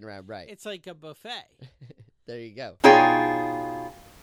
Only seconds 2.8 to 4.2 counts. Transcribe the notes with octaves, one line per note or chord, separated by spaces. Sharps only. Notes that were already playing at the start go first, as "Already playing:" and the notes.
B2 D#4 F4 G#4 C#5 G5